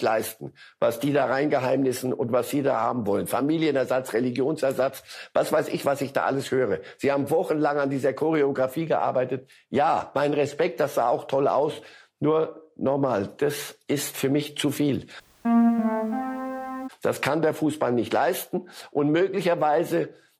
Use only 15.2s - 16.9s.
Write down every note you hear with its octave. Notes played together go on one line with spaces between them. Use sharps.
A#3
A3
C4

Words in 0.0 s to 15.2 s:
leisten. Was die da reingeheimnissen und was sie da haben wollen. Familienersatz, Religionsersatz, was weiß ich, was ich da alles höre. Sie haben wochenlang an dieser Choreografie gearbeitet. Ja, mein Respekt, das sah auch toll aus. Nur nochmal, das ist für mich zu viel.